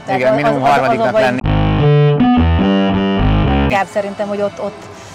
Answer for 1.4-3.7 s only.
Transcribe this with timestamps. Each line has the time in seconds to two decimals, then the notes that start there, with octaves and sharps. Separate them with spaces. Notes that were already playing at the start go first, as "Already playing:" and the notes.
1.44 G#1
1.79 D3
2.20 B3
2.37 E2
2.59 G2
2.94 G2
3.19 G#1
3.44 C#2